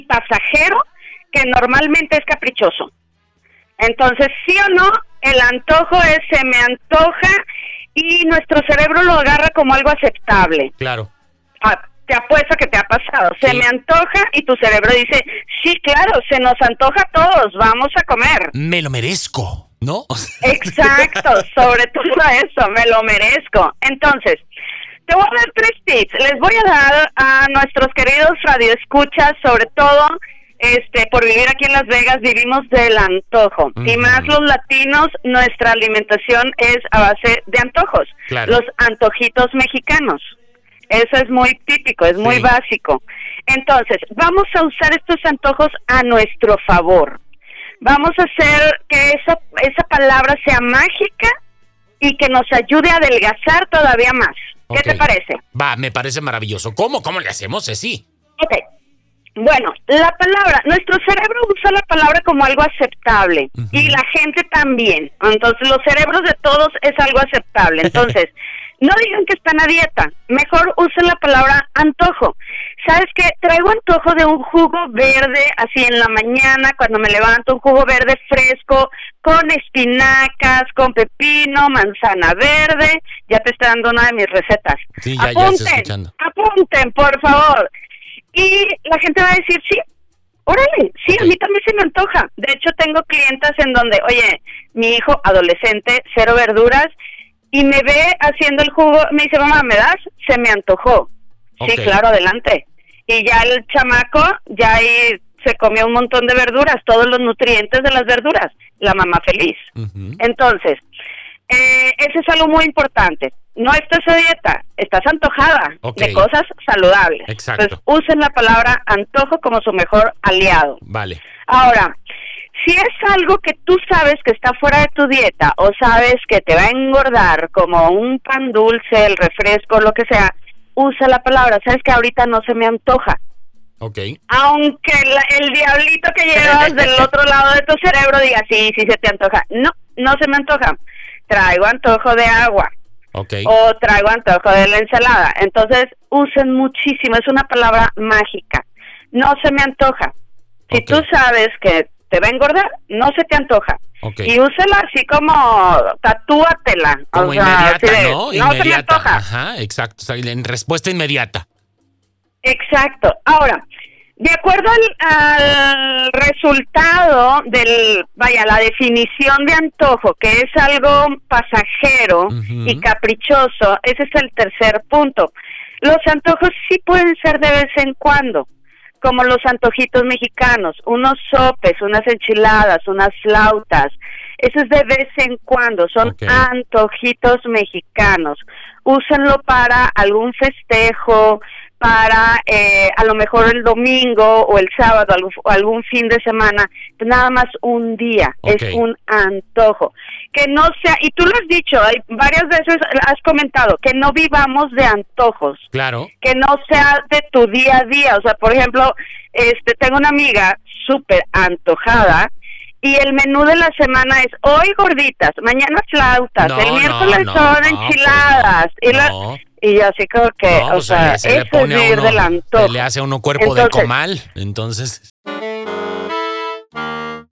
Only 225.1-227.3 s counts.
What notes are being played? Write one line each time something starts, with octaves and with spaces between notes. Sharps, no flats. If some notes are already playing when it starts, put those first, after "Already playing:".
F#3 G#3 C#4 D4
A3
F#2 G#3
E4 A4
D#2 A#3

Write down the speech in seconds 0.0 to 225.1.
pasajero que normalmente es caprichoso. Entonces, sí o no, el antojo es se me antoja y nuestro cerebro lo agarra como algo aceptable. Claro. Te apuesto que te ha pasado. Se me antoja y tu cerebro dice, sí, claro, se nos antoja a todos, vamos a comer. Me lo merezco, ¿no? Exacto, sobre todo eso, me lo merezco. Entonces, te voy a dar tres tips. Les voy a dar a nuestros queridos radioescuchas, sobre todo, este, por vivir aquí en Las Vegas, vivimos del antojo. Y más los latinos, nuestra alimentación es a base de antojos. Claro. Los antojitos mexicanos. Eso es muy típico, es muy Sí. básico. Entonces, vamos a usar estos antojos a nuestro favor. Vamos a hacer que esa, esa palabra sea mágica y que nos ayude a adelgazar todavía más. ¿Qué te parece? Va, me parece maravilloso. ¿Cómo? ¿Cómo le hacemos, Ceci? Ok. Bueno, la palabra, nuestro cerebro usa la palabra como algo aceptable y la gente también. Entonces, los cerebros de todos es algo aceptable. Entonces, no digan que están a dieta, mejor usen la palabra antojo. ¿Sabes qué? Traigo antojo de un jugo verde así en la mañana cuando me levanto, un jugo verde fresco con espinacas, con pepino, manzana verde. Ya te estoy dando una de mis recetas. Sí, ya- ya estoy apunten, escuchando. apunten, por favor. Y la gente va a decir, sí, órale, sí, a mí también se me antoja. De hecho, tengo clientas en donde, oye, mi hijo adolescente, cero verduras, y me ve haciendo el jugo, me dice, mamá, ¿me das? Se me antojó. Sí, claro, adelante. Y ya el chamaco, ya ahí se comió un montón de verduras, todos los nutrientes de las verduras. La mamá feliz. Entonces, eh, eso es algo muy importante. No estás a dieta, estás antojada de cosas saludables. Exacto. Entonces, usen la palabra antojo como su mejor aliado. Vale. Ahora, si es algo que tú sabes que está fuera de tu dieta o sabes que te va a engordar, como un pan dulce, el refresco, lo que sea, usa la palabra. Sabes que ahorita no se me antoja. Ok. Aunque la- el diablito que llevas del otro lado de tu cerebro diga, sí, sí se te antoja. No, no se me antoja. Traigo antojo de agua Ok. o traigo antojo de la ensalada. Entonces, usen muchísimo, es una palabra mágica. No se me antoja. Si tú sabes que te va a engordar, no se te antoja. Y úsela así como tatúatela. Como o sea, inmediata, así de, ¿no? No se me inmediata. antoja. Ajá, exacto. O sea, en respuesta inmediata. Exacto. Ahora, de acuerdo al, al resultado del, vaya, la definición de antojo, que es algo pasajero y caprichoso, ese es el tercer punto. Los antojos sí pueden ser de vez en cuando, como los antojitos mexicanos, unos sopes, unas enchiladas, unas flautas. Eso es de vez en cuando, son antojitos mexicanos. Úsenlo para algún festejo, para eh, a lo mejor el domingo o el sábado, algún, o algún fin de semana, nada más un día, es un antojo. Que no sea, y tú lo has dicho, hay, varias veces has comentado, que no vivamos de antojos Claro. que no sea de tu día a día. O sea, por ejemplo, este tengo una amiga súper antojada y el menú de la semana es hoy gorditas, mañana flautas, No, el miércoles no, son no, enchiladas. pues y, la-. Y así como que, No, o pues se sea, le- se le eso es pone a vivir del antojo. se le hace a uno cuerpo de Entonces- comal. Entonces,